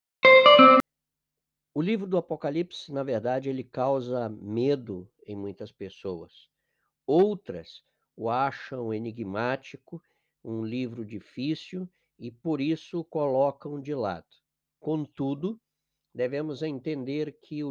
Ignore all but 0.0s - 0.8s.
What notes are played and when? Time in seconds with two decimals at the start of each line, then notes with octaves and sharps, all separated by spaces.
0.25 C5
0.46 D5
0.59 C4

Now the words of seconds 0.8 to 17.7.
O livro do Apocalipse, na verdade, ele causa medo em muitas pessoas. Outras o acham enigmático, um livro difícil e por isso o colocam de lado. Contudo, devemos entender que o